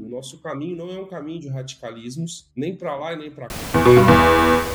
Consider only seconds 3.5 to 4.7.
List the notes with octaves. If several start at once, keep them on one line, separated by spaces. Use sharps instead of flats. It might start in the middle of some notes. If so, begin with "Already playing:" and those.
E2
B2
G2
E2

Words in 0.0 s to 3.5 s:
O nosso caminho não é um caminho de radicalismos, nem para lá e nem para